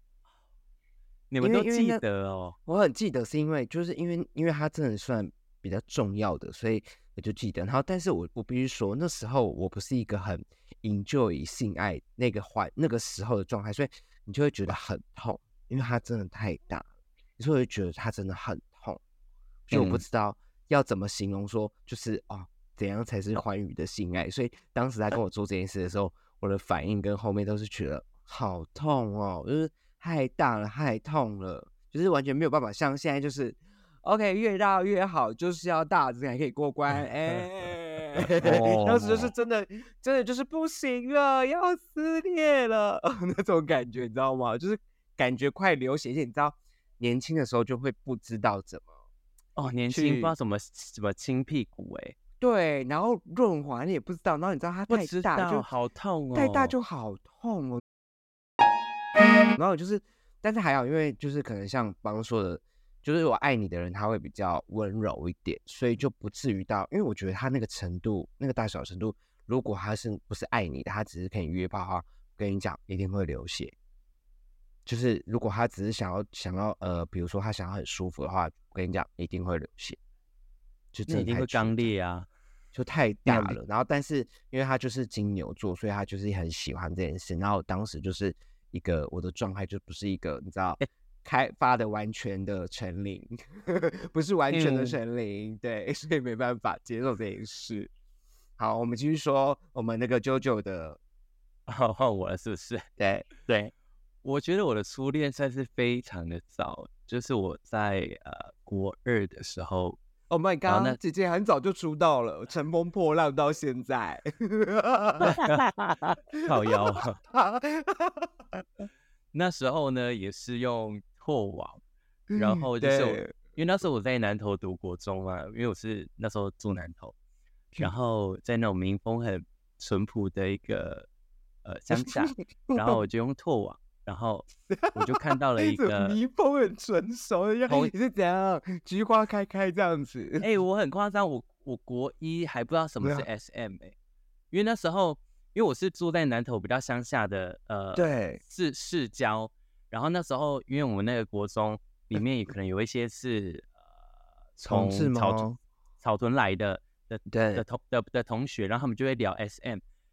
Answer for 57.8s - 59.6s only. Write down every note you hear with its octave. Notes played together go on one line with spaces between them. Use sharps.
G#5 A#5
G#3 A#3 D#5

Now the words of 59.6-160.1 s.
然后就是，但是还好，因为就是可能像刚刚说的，就是我爱你的人他会比较温柔一点，所以就不至于到，因为我觉得他那个程度，那个大小程度，如果他是不是爱你的，他只是跟你约炮的话，我跟你讲一定会流血。就是如果他只是想要想要呃，比如说他想要很舒服的话，我跟你讲一定会流血，就这一定会刚烈啊。就太大了。然后，但是因为他就是金牛座，所以他就是很喜欢这件事。然后当时就是一个我的状态就不是一个你知道开发的完全的成灵，不是完全的嗯成灵，对， 所以没办法接受这件事。好，我们继续说我们那个 JoJo 的，好，换我了是不是？对，对，我觉得我的初恋算是非常的早，就是我在呃国二的时候，Oh my god！那姐姐很早就出道了，乘风破浪到现在。靠腰啊。那时候呢，也是用拓网，然后就是我因为那时候我在南投读国中嘛，因为我是那时候住南投，然后在那种民风很淳朴的一个呃乡 下，然后我就用拓网，然后我就看到了 一这个，迷风很成熟的样同子，你是怎样菊花开开这样子？哎、我很夸张，我我国一还不知道什么是 SM 哎、因为那时候因为我是住在南投比较乡下的呃对市市郊，然后那时候因为我们那个国中里面也可能有一些是呃从草吗？草屯来的的对。的同的的同学，然后他们就会聊 SM，